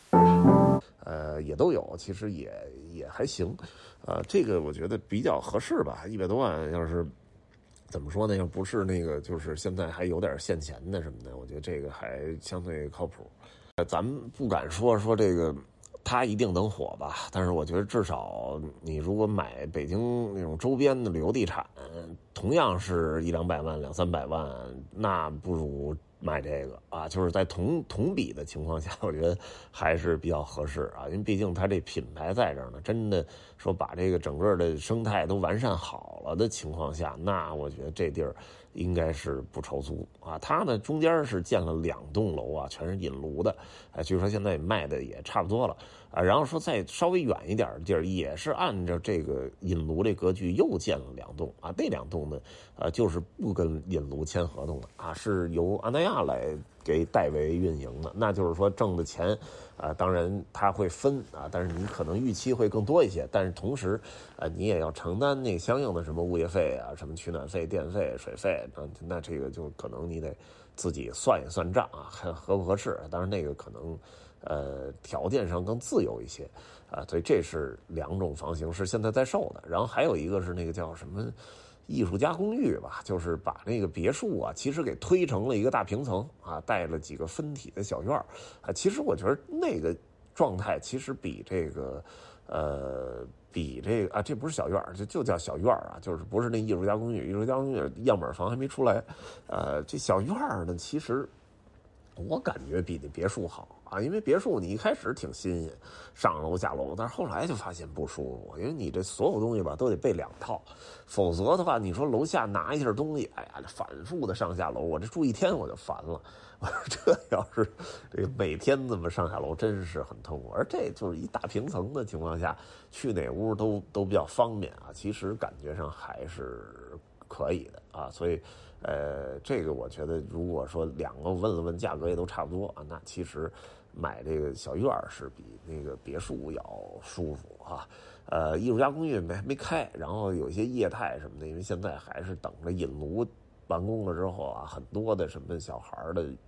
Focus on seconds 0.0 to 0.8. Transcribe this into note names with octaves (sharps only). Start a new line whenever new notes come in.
F2 A4
C3 G3